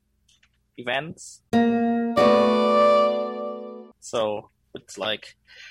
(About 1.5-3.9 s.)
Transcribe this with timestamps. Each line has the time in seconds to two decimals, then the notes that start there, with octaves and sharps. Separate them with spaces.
1.53 A#3
2.17 A3 B3 F#4 D5